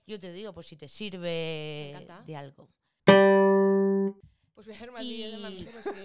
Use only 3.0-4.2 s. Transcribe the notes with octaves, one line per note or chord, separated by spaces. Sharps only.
G3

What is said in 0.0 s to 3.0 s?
Yo te digo, pues si te sirve de algo.